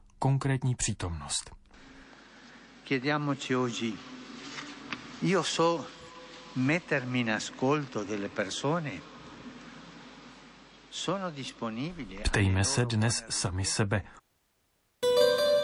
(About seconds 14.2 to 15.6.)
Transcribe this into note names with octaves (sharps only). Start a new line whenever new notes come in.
B4
D5
C5
D5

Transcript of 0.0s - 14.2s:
konkrétní přítomnost. Chiediamoci oggi, io so mettermi in ascolto delle persone. Ptejme se dnes sami sebe.